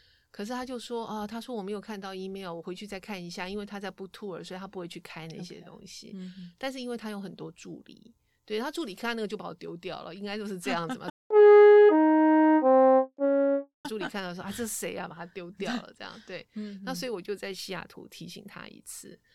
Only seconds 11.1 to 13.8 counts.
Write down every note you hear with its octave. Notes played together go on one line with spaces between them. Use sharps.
G#4
D#4
C4
C#4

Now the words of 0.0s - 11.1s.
可是他就说啊，他说我没有看到 email，我回去再看一下，因为他在不 tour，所以他不会去开那些东西。但是因为他有很多助理。对他助理看到那个就把我丢掉了，应该就是这样子嘛。